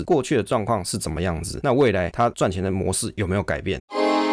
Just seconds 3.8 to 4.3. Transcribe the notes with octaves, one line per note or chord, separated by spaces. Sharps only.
A3 C4 D#4 G#4 C6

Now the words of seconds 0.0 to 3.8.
过去的状况是怎么样子？那未来它赚钱的模式有没有改变？